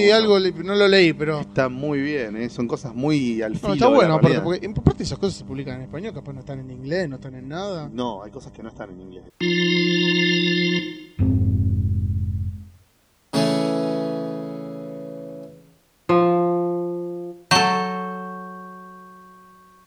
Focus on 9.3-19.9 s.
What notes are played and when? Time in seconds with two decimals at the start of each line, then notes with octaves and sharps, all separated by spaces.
9.41 F3 D#4 F4
11.19 F1 G#2 C4
13.33 C#3 E3 A3 C#4
16.09 F3
17.51 F#3 A4 C#6 G6